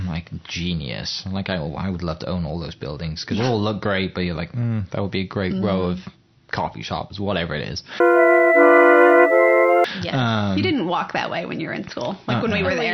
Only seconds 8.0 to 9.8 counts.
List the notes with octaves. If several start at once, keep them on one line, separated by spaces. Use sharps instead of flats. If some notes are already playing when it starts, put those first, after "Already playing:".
Already playing: F4 B4
E5
D4 F4 B4
D5
E5
F4 A4 C5
F5